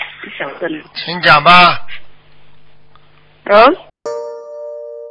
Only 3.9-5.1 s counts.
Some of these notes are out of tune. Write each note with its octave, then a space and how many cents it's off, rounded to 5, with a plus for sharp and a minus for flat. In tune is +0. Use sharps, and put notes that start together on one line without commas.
A#4 +0 D5 +10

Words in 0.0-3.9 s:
小声呢请讲吧，，Hello，